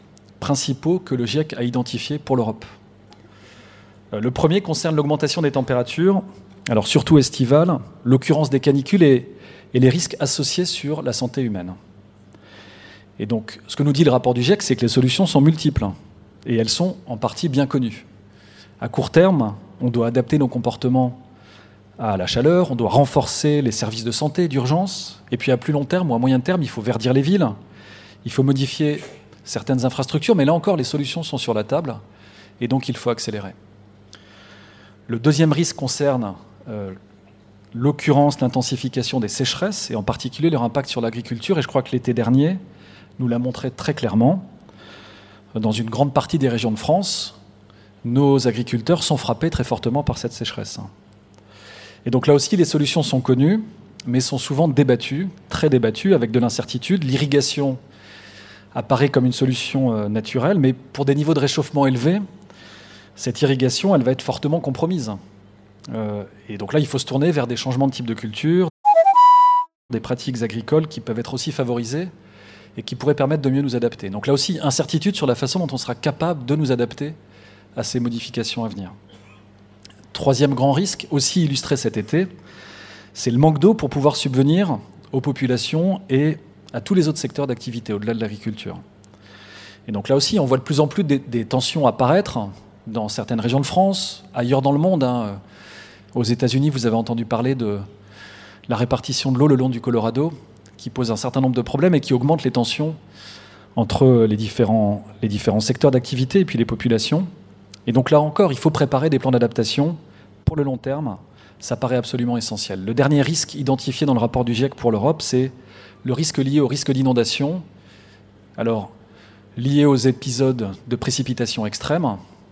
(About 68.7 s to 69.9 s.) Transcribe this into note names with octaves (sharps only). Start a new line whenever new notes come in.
G#5
E5
G5
B5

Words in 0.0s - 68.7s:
principaux que le GIEC a identifiés pour l'Europe. Euh, le premier concerne l'augmentation des températures, alors surtout estivales, l'occurrence des canicules et, les risques associés sur la santé humaine. Et donc, ce que nous dit le rapport du GIEC, c'est que les solutions sont multiples et elles sont en partie bien connues. À court terme, on doit adapter nos comportements à la chaleur, on doit renforcer les services de santé, d'urgence, et puis à plus long terme ou à moyen terme, il faut verdir les villes, il faut modifier certaines infrastructures, mais là encore, les solutions sont sur la table, et donc il faut accélérer. Le deuxième risque concerne euh, l'occurrence, l'intensification des sécheresses, et en particulier leur impact sur l'agriculture, et je crois que l'été dernier nous l'a montré très clairement. Dans une grande partie des régions de France, nos agriculteurs sont frappés très fortement par cette sécheresse. Et donc là aussi, les solutions sont connues, mais sont souvent débattues, très débattues, avec de l'incertitude. L'irrigation apparaît comme une solution euh, naturelle, mais pour des niveaux de réchauffement élevés, cette irrigation, elle va être fortement compromise. Euh, et donc là, il faut se tourner vers des changements de type de culture,